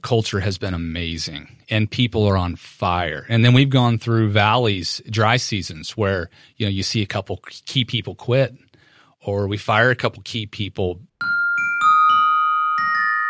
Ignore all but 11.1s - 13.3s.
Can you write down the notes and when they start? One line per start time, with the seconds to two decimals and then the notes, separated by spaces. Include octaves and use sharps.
11.21 F6
11.58 D7
11.81 D#6
12.09 F#7
12.78 A#6
12.95 A6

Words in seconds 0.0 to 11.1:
culture has been amazing and people are on fire. And then we've gone through valleys, dry seasons where, you know, you see a couple key people quit or we fire a couple key people